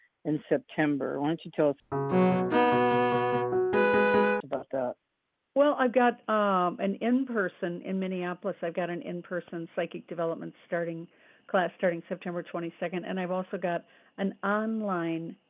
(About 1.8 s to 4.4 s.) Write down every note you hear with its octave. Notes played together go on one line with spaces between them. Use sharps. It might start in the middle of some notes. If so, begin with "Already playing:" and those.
C#3
B2 F#3
B2
B3 D#4
B2
B2
B2
B2
F#3
G#3 B4
G#3
G#3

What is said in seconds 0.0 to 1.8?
in September. Why don't you tell us